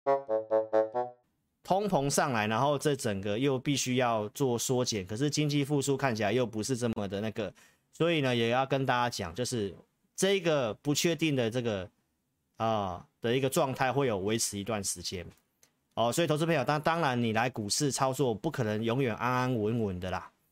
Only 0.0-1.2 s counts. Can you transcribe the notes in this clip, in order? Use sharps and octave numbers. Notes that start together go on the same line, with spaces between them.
C#3
A2
A2
A2
B2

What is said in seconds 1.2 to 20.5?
通膨上来，然后这整个又必须要做缩减，可是经济复苏看起来又不是这么的那个，所以呢，也要跟大家讲，就是这个不确定的这个啊、的一个状态会有维持一段时间哦，所以投资朋友，当当然你来股市操作不可能永远安安稳稳的啦，